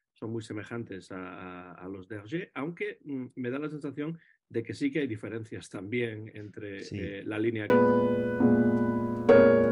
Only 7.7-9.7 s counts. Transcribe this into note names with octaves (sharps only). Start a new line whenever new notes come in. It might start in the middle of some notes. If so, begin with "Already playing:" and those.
Already playing: A#2 G#3 B3 B4
A#2 G#3 B3
A#2 G#3 B3 A#4 C#5